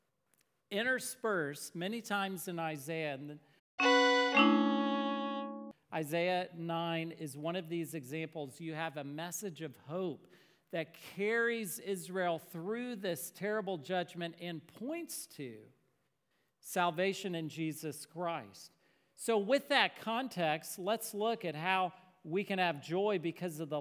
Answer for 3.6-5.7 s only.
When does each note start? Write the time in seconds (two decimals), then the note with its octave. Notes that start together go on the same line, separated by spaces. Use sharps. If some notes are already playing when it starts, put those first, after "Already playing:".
3.80 C#4 B4 F#5
4.35 A3 C#4 D4 E4